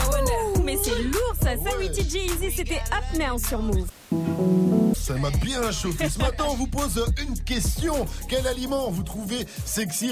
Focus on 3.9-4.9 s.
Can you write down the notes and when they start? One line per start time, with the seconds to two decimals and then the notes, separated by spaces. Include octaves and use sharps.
4.12 E3
4.27 E3
4.38 F#3
4.65 B3
4.72 A3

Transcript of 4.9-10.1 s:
Ça m'a bien chauffé. Ce matin, on vous pose une question. Quel aliment vous trouvez sexy?